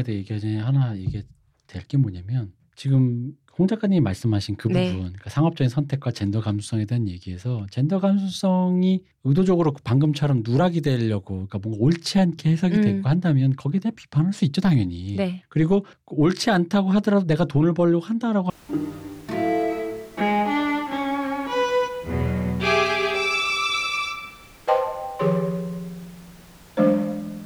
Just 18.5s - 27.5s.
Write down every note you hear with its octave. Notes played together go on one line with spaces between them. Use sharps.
G2 D#3
A2 F#3 A3 E4 F4 E5
G#3
D4
C#4
B4
E2 B2 F#3
G4 G#4 E5 D6
D6 E6
B4 C5 D#5 G5 A5 C6
D#3 F3 G4 G#4 C#5 C6
E3 F#3 G#3 A3 D4 C5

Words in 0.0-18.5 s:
대해 얘기하기 전에 하나 얘기 될게 뭐냐면 지금 홍 작가님이 말씀하신 그 네. 부분 그러니까 상업적인 선택과 젠더 감수성에 대한 얘기에서 젠더 감수성이 의도적으로 방금처럼 누락이 되려고 그러니까 뭔가 옳지 않게 해석이 음. 되고 한다면 거기에 대해 비판할 수 있죠 당연히 네. 그리고 옳지 않다고 하더라도 내가 돈을 벌려고 한다라고